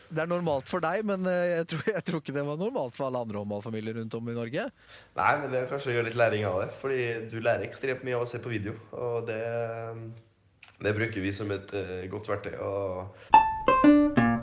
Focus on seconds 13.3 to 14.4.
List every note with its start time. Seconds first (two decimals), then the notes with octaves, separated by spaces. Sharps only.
13.34 A5
13.68 C5
13.84 D4
14.17 A#2